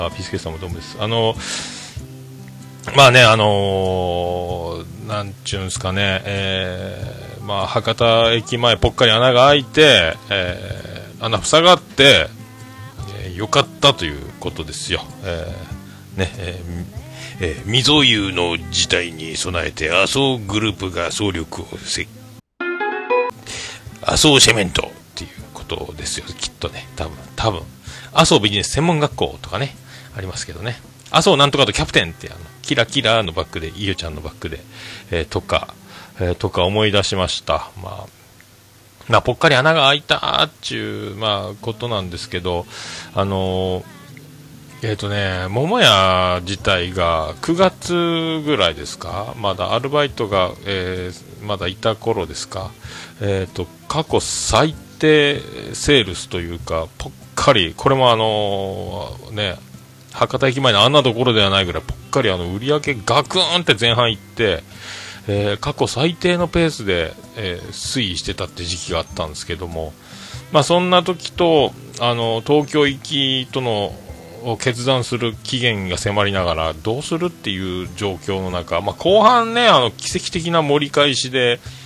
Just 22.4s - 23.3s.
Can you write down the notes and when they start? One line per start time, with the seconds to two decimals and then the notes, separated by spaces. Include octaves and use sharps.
22.60 F4
22.80 G#4
22.92 F#4
23.10 B4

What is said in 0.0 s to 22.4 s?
あピースケさんもどうもです。あのまあね、あのーなんちゅうんすかね、えーまあ、博多駅前、ぽっかり穴が開いて、えー穴塞がって、えーよかったということですよ。えーね、えーみえー、溝湯の事態に備えて、麻生グループが総力を、